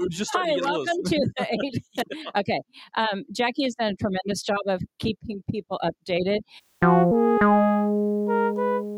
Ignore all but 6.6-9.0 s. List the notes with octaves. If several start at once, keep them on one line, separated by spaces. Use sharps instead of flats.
F3 F#4
A#3 G#4
G#3
A#4
B4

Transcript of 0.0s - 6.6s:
It was just Hi, to welcome loose. to the. okay, um, Jackie has done a tremendous job of keeping people updated,